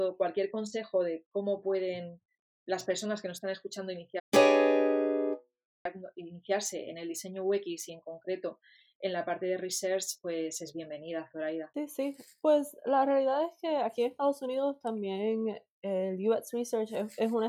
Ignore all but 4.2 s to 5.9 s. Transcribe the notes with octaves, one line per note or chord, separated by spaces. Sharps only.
D4 G4 G#4 B4 C#5 D#5